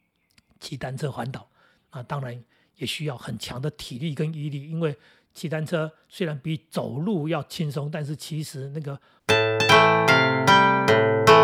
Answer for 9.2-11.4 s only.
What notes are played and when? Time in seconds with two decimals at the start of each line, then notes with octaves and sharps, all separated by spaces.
9.29 A2 A5
9.60 A5
9.69 E3 A3 G5
10.08 C3 F5
10.47 G3 G5
10.88 A2
11.27 E3 A3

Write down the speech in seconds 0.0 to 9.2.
骑单车环岛。啊，当然也需要很强的体力跟毅力，因为骑单车虽然比走路要轻松，但是其实那个